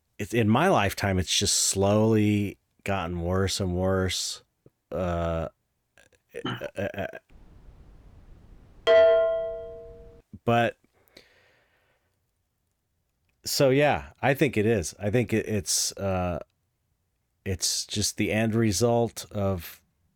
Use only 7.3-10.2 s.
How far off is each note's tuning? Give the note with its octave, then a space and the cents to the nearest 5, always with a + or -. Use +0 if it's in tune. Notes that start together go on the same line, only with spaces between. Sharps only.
A#4 +0 E5 +0 C6 +5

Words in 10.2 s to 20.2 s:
but so yeah, I think it is. I think it, it's uh, it's just the end result of